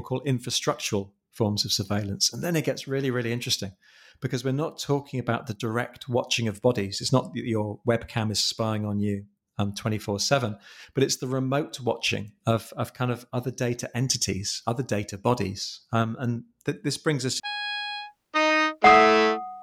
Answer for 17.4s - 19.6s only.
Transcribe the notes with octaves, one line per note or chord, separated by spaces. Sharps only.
G#5
D#4 D#5
A3 E4 F#5 D#6